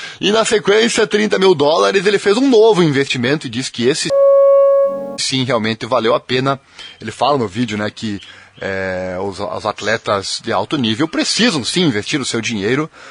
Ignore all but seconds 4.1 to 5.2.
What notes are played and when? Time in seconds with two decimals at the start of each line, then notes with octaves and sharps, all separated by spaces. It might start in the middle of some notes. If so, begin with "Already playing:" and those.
Already playing: C#5
4.86 D3 G3 A#3 C#4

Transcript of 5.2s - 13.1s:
sim realmente valeu a pena. Ele fala no vídeo, né, que é, os, os atletas de alto nível precisam sim investir o seu dinheiro